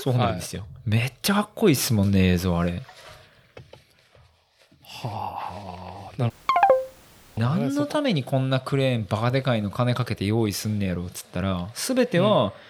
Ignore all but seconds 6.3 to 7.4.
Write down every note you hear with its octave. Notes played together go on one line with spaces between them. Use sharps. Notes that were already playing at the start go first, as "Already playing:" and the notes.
C6
F5
G5
C5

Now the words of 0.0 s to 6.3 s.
そうなんですよ。めっちゃかっこいいっすもんね、映像あれ。はあ、ね。